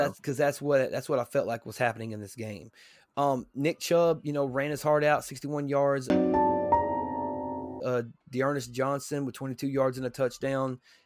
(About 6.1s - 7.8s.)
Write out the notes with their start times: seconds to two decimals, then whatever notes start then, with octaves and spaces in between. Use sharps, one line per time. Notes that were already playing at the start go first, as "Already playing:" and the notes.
Already playing: F#3 C4 D#4 D5
6.34 A5
6.72 A#5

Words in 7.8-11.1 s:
Uh, D'Ernest Johnson with 22 yards and a touchdown.